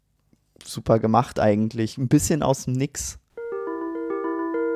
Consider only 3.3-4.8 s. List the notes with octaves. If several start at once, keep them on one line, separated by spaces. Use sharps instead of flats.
A#4
G4
E4
E4
A#4
G4
E4
E4
A#4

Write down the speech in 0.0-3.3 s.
super gemacht eigentlich. Ein bisschen aus dem Nix.